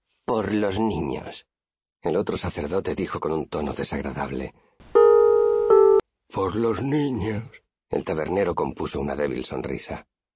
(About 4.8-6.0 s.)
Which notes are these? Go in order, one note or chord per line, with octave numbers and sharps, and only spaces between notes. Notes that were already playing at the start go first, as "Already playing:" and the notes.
G#4 A#4
G4 A4